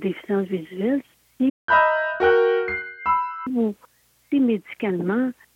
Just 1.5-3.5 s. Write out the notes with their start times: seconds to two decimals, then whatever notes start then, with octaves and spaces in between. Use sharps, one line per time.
1.68 D#5 E5 A#5 B5 F#6 G6
2.20 F#4 A#4 G5 F#6
2.68 C7
3.06 B5 E6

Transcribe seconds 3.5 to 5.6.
vous, si médicalement,